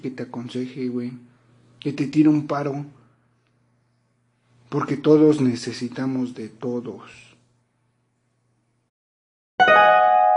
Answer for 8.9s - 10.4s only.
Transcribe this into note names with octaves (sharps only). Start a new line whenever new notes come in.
F#5
D#5
G#5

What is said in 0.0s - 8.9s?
y que te aconseje, güey. Que te tire un paro. Porque todos necesitamos de todos.